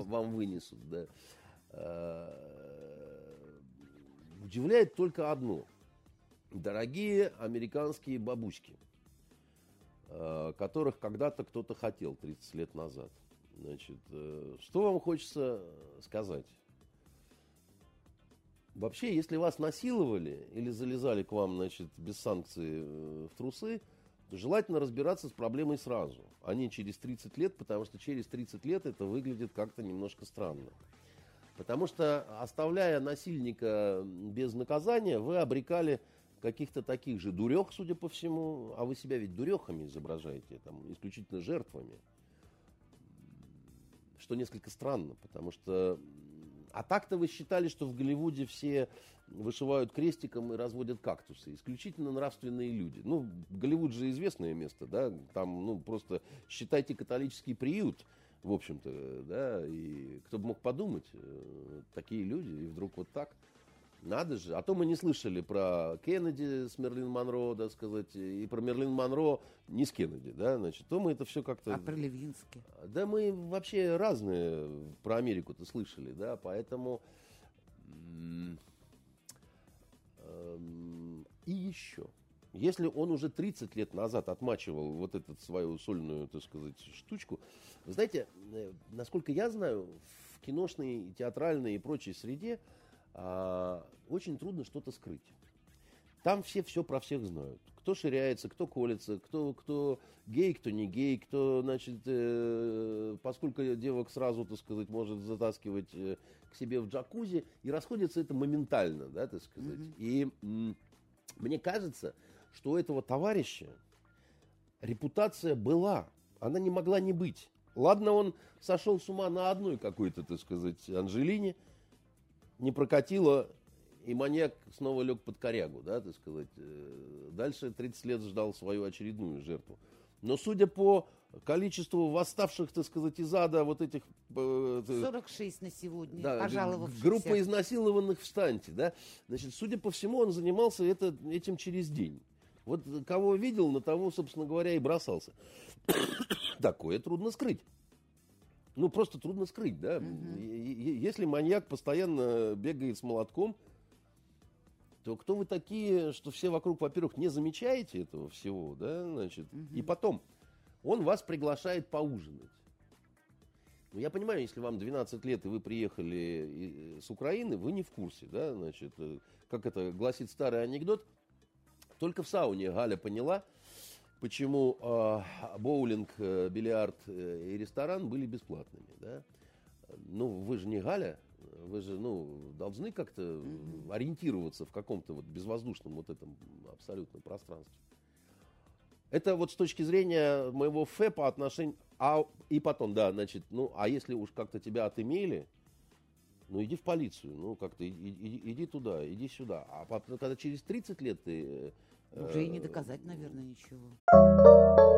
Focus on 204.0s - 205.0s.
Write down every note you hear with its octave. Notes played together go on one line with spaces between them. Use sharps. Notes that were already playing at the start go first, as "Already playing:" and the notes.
F5
E2 E3 G3 C#5 E5
C#5
A#4 D5
A4 C#5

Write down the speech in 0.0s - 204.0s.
вам вынесут, да. Удивляет только одно. Дорогие американские бабушки, которых когда-то кто-то хотел 30 лет назад. Значит, э, что вам хочется сказать? Вообще, если вас насиловали или залезали к вам, значит, без санкций э, в трусы, то желательно разбираться с проблемой сразу, а не через 30 лет, потому что через 30 лет это выглядит как-то немножко странно. Потому что, оставляя насильника без наказания, вы обрекали каких-то таких же дурех, судя по всему, а вы себя ведь дурехами изображаете, там, исключительно жертвами. Что несколько странно, потому что... А так-то вы считали, что в Голливуде все вышивают крестиком и разводят кактусы. Исключительно нравственные люди. Ну, Голливуд же известное место, да, там, ну, просто считайте католический приют, в общем-то, да, и кто бы мог подумать, э, такие люди, и вдруг вот так. Надо же. А то мы не слышали про Кеннеди с Мерлин Монро, да, сказать, и про Мерлин Монро не с Кеннеди, да, значит, то мы это все как-то... А про Левински? Да мы вообще разные про Америку-то слышали, да, поэтому... эм, И еще. Если он уже 30 лет назад отмачивал вот эту свою сольную, так сказать, штучку, вы знаете, э, насколько я знаю, в киношной, театральной и прочей среде очень трудно что-то скрыть. Там все все про всех знают. Кто ширяется, кто колется, кто, кто гей, кто не гей, кто, значит, э, поскольку девок сразу, так сказать, может затаскивать э, к себе в джакузи, и расходится это моментально, да, так сказать. И м, мне кажется, что у этого товарища репутация была, она не могла не быть. Ладно, он сошел с ума на одной какой-то, так сказать, Анжелине, не прокатило, и маньяк снова лег под корягу, да, так сказать. Э, Дальше 30 лет ждал свою очередную жертву. Но судя по количеству восставших, так сказать, из ада вот этих... э, э, 46 на сегодня, да, пожаловавшихся. группа изнасилованных встаньте, да. Значит, судя по всему, он занимался это, этим через день. Вот кого видел, на того, собственно говоря, и бросался. Такое трудно скрыть. Ну, просто трудно скрыть, да. И- Если маньяк постоянно бегает с молотком, то кто вы такие, что все вокруг, во-первых, не замечаете этого всего, да, значит, и потом, он вас приглашает поужинать. Ну, я понимаю, если вам 12 лет и вы приехали с Украины, вы не в курсе, да, значит, э, как это гласит старый анекдот, только в сауне Галя поняла, почему э, боулинг, э, бильярд э, и ресторан были бесплатными, да. Ну, вы же не Галя, вы же, ну, должны как-то mm-hmm. ориентироваться в каком-то вот безвоздушном вот этом абсолютно пространстве. Это вот с точки зрения моего фэ по отношению... А, и потом, да, значит, ну, а если уж как-то тебя отымели, ну, иди в полицию, ну, как-то иди, иди туда, иди сюда. А потом, когда через 30 лет ты... Э, Уже и не доказать, наверное, ничего.